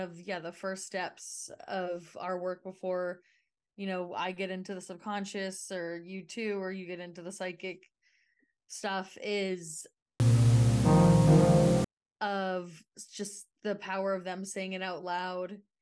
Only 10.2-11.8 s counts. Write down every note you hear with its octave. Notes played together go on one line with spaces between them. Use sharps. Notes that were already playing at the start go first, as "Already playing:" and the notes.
Already playing: C2 A#2
D#3 F3
C#2 C3 D#3 F3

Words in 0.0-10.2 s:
of yeah the first steps of our work before you know i get into the subconscious or you too or you get into the psychic stuff is